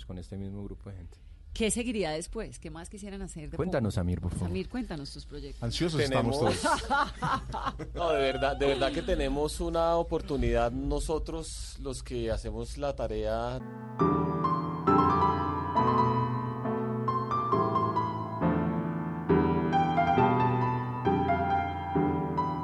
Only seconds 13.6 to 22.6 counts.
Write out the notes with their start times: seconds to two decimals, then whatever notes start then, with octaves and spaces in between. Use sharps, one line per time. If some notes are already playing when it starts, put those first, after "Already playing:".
Already playing: B2 A3
13.99 E2 D3 G3 D6
14.44 C6
14.87 F2 D3 G3 E6
14.98 C6
15.10 D6
15.21 B5
15.75 B2 A3 B5
15.87 C6
15.98 B5
16.64 B2 A3
17.08 C6
17.31 D6
17.52 A2 E3 G3 C6
17.75 C6
17.96 B5
18.41 E2 D3 F3 A3
19.29 E2 D3 G3
19.73 G5
19.97 F5
20.07 G5
20.17 B2 G3 A5
20.40 A5
20.61 B5
21.05 F2 D3 G3 G5
21.28 F5
21.50 G5
21.95 E2 D3 G3
22.37 B5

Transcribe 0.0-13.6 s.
con este mismo grupo de gente. ¿Qué seguiría después? ¿Qué más quisieran hacer? de Cuéntanos, Pombo? Amir, por favor. Samir, cuéntanos tus proyectos. Ansiosos Tenemos- estamos todos. No, de verdad, de verdad que tenemos una oportunidad nosotros, los que hacemos la tarea